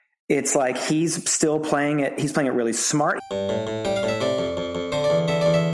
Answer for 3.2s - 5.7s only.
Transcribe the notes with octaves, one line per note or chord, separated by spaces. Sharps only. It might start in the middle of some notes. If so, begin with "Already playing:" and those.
Already playing: G5
G2
A2
A2
G3 G5
F5
A2
E5
C3 D5
F2
F2
F2
D3 C5
D5
E2
D3 E5
E2 D5
E5